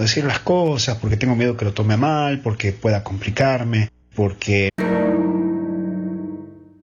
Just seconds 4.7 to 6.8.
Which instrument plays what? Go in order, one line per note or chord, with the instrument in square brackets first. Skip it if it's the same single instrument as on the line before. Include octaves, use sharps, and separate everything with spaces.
[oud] D2 G2 A#4 [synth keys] F#3 D#4 E4